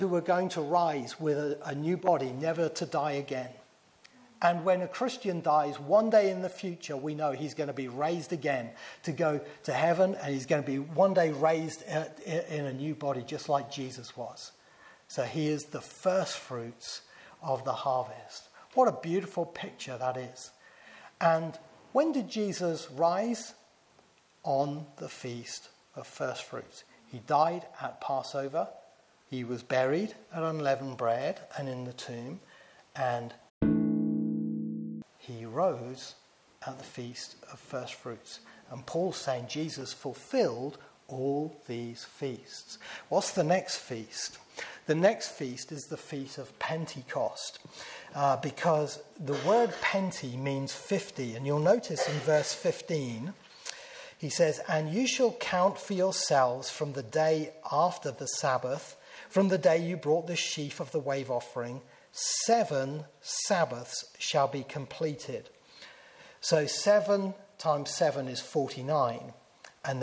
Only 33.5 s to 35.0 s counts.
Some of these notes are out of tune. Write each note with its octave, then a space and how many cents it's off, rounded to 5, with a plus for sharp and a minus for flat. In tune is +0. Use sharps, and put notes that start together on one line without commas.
E3 -25 A3 +0 D4 +0